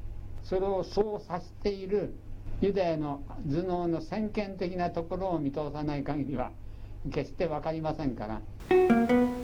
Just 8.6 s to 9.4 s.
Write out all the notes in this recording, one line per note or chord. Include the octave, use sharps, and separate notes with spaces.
F#4
A#3
B3